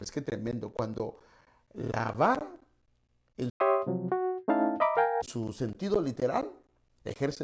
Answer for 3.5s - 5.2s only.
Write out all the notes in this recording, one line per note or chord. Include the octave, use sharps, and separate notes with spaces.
G4 C#5 E5 C6 D#6
C3 F3 F#3
F#4
A3 C#4 D#4 E4 F5 A5
D#5 E5 A#5 B5 D6
A#4 F5 G5 G#5 A#5